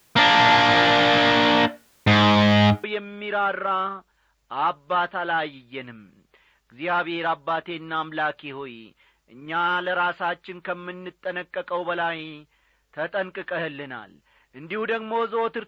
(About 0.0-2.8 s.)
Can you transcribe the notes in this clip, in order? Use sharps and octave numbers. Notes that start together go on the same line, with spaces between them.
A#3 D4
G#2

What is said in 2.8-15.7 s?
የሚራራ አባት አላየንም። እግዚአብሔር አባቴና አምላኬ ሆይ እኛ ለራሳችን ከምንጠነቀቀው በላይ ተጠንቅቀህልናል እንዲሁ ደግሞ ዘወትር